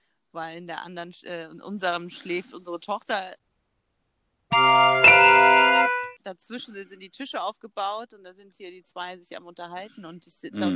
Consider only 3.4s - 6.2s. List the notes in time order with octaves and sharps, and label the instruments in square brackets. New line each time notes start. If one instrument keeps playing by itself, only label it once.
[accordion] C3 F5 [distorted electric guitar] A#5 [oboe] D6
[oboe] B4 [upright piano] D7 E7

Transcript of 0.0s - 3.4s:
weil in der anderen, äh, in unserem schläft unsere Tochter.